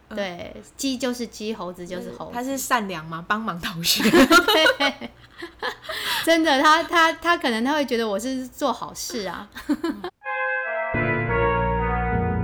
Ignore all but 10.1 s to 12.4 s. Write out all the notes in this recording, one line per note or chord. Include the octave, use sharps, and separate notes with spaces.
C5 G#5
A#3 E5
A#2 D3 E4 F4 B4
A#1 A#4 C#5
B3
F2 A#2 G#3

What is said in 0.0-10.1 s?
嗯对，鸡就是鸡，猴子就是猴子。他是善良吗？帮忙同学。对，真的，他他他可能他会觉得我是做好事啊。